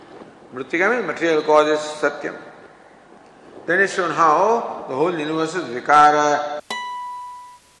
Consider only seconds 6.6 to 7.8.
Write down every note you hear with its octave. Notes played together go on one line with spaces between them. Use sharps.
B5